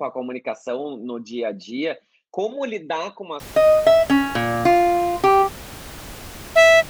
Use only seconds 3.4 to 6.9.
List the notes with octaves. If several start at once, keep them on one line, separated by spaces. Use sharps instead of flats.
D#5
E5
C#4
A#2
F4
G4
E5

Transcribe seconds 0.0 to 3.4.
a comunicação no dia a dia, como lidar com uma